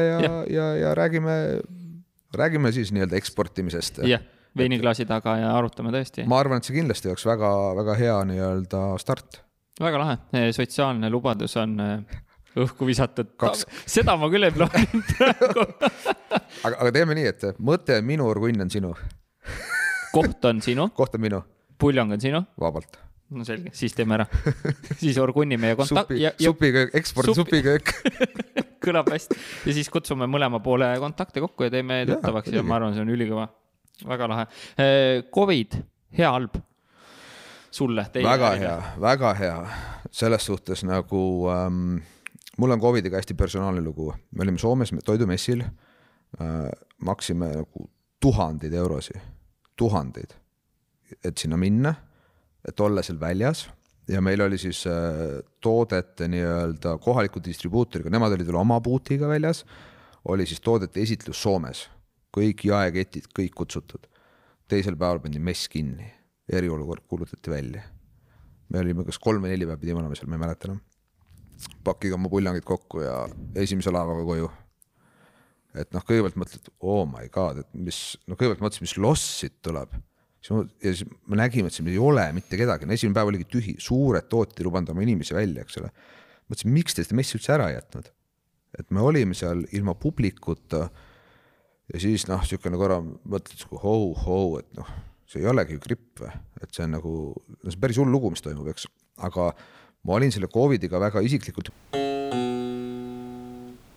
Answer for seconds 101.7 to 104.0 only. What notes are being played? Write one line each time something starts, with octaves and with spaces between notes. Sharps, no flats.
C#3
B2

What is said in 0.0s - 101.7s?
ja, ja, ja, ja räägime, räägime siis nii-öelda eksportimisest. jah veiniklaasi taga ja arutame tõesti. ma arvan, et see kindlasti oleks väga-väga hea nii-öelda start. väga lahe, sotsiaalne lubadus on eh, õhku visatud Kaks.... seda ma küll ei plaaninud praegu aga, aga teeme nii, et mõte on minu, orgunn on sinu koht on sinu. koht on minu. puljong on sinu. vabalt. no selge, siis teeme ära siis orgunni meie kontakt-. supi, supiköök, ekspordi supi. supiköök kõlab hästi ja siis kutsume mõlema poole kontakte kokku ja teeme tuttavaks ja, ja ma arvan, see on ülikõva väga lahe. Eh, Covid, hea, halb? sulle, väga hea, väga hea, selles suhtes nagu ähm, mul on Covidiga hästi personaalne lugu, me olime Soomes toidumessil äh,, maksime nagu tuhandeid eurosid, tuhandeid, et sinna minna, et olla seal väljas. Ja meil oli siis äh, toodete nii-öelda kohaliku distribuutoriga, nemad olid veel oma boot'iga väljas, oli siis toodete esitlus Soomes kõik jaeketid, kõik kutsutud. teisel päeval pandi mess kinni, eriolukord kuulutati välja. me olime kas kolm või neli päeva pidime olema seal, ma ei mäleta enam. pakkige oma puljangid kokku ja esimese laevaga koju. et noh, kõigepealt mõtled, oh my god, et mis, no kõigepealt mõtlesin, mis loss siit tuleb. ja siis me nägime, et siin ei ole mitte kedagi, no esimene päev oligi tühi, suured tootjad ei lubanud oma inimesi välja, eks ole. mõtlesin, miks te seda messi üldse ära ei jätnud? et me olime seal ilma publikuta ja siis noh, niisugune korra mõtled, hou-hou, et noh, see ei olegi ju gripp või, et see on nagu, no see on päris hull lugu, mis toimub, eks, aga ma olin selle Covidiga väga isiklikult